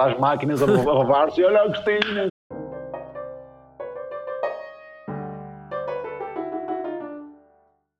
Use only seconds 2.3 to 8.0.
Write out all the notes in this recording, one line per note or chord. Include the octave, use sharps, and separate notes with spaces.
C2 C3 D#3 A#4 C5
C5 D5
C#5 D#5
C5 D5
B4 C#5
C5 D5
C5 D5
C5 D5
C#5 D#5
D2 D3 G3
C5 D5
B4 C#5
A4 B4
G4 A4
E4 F#4
E4 F#4
E4 F#4
D#4 F4
D4